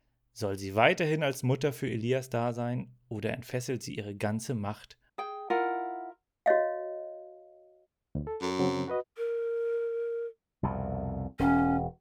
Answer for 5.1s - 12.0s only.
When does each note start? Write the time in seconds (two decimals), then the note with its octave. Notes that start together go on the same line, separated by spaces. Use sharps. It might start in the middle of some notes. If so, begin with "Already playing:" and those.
5.18 G#4 G5
5.50 E4 F4 A#4 F#5
6.46 F#4 C#5 D#5 F5
8.15 D2
8.27 A4
8.41 F#2
8.59 C#3 F#3 C4
8.88 F#4 B4 D#5
9.17 A#4
10.63 C2 F2 B2
11.39 E1 C#4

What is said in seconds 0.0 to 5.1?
Soll sie weiterhin als Mutter für Elias da sein oder entfesselt sie ihre ganze Macht,